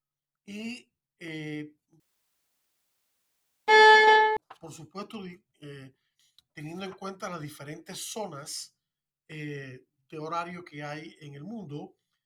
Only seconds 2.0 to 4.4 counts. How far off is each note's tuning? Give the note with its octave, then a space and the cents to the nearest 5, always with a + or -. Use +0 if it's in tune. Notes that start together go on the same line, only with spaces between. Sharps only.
A4 -30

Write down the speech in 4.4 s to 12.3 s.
por supuesto, teniendo en cuenta las diferentes zonas de horario que hay en el mundo.